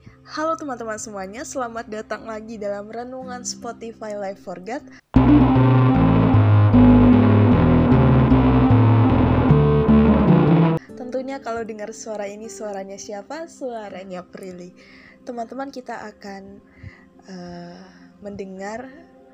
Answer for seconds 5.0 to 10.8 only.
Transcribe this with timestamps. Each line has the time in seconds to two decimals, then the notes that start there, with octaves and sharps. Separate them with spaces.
5.16 B1 C4
5.28 D4
5.41 C4
5.55 B2
5.94 A1
6.34 G#2
6.73 G#1 B3
7.13 G#2
7.52 E1
7.92 D2 C3
8.30 B1 C4
8.70 A2
9.09 E1
9.49 D2 D3
9.88 D2 A3
10.08 G#3
10.20 G#3
10.27 D3 F3
10.47 E3